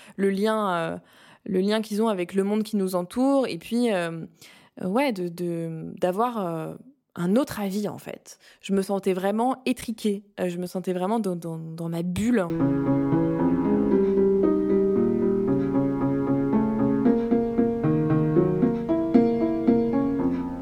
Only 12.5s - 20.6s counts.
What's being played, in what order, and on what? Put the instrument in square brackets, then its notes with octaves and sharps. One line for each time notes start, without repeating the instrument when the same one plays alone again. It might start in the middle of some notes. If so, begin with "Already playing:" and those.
Already playing: [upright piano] E3
C#3
C#3
E3
F2
G#3
G3
G3
D#4
G3
A#2
G3
C#3
C#3
C#3
C#3
A3
C#3
A#3
A#3
A#3
D#3
D#3
F#3
A#3
E4
A#3
E4
A#3
C#4
F2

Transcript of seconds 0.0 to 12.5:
le lien, euh, le lien qu'ils ont avec le monde qui nous entoure, et puis euh, euh, ouais, de de- d'avoir euh, un autre avis en fait. Je me sentais vraiment étriquée, je me sentais vraiment dans, dans, dans ma bulle en